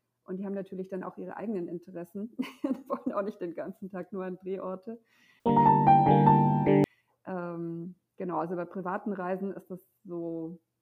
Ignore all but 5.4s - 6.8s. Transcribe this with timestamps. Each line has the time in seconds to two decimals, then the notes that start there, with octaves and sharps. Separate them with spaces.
5.46 D3 G3 A#3 A#5
5.56 A#5
5.66 A5
5.87 G5
6.06 D3 G3 A#3 G#5
6.26 A5
6.66 D3 G3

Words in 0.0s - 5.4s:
und die haben natürlich dann auch ihre eigenen Interessen. die wollen auch nicht den ganzen Tag nur an Drehorte.